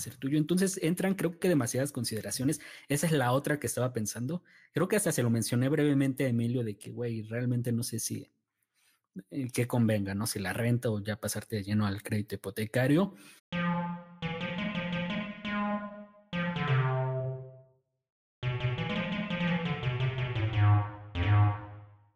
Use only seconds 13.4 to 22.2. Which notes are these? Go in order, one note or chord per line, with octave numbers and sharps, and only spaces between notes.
F3
E3
F3
G#3
F3
F3
G#3
G#3
F3
D3
C3
B2
B2
E3
G#3
F3
G#3
F3
F3
E3
D3
B2
C3
B2
A2
G#2
F2
G#2